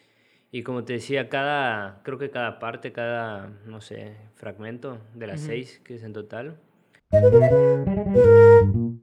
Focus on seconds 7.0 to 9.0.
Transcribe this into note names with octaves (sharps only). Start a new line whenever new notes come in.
G#2 D#5
B4
B2 A#4
E5
C#3 B4
G3
G#3
G3
A#2 B4
G#2 A#4
G2
A#2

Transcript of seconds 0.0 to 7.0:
Y como te decía, cada, creo que cada parte, cada, no sé, fragmento de las seis que es en total,